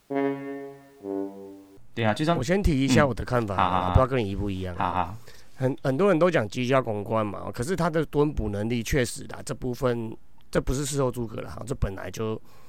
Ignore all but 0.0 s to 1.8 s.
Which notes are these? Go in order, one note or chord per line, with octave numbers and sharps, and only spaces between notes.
C#3
G2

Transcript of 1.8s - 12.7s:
对啊，就像我先提一下我的看法，不知道跟你一不一样。好好，很很多人都讲居家公关嘛，可是他的蹲捕能力确实的这部分。这不是事后诸葛了哈，这本来就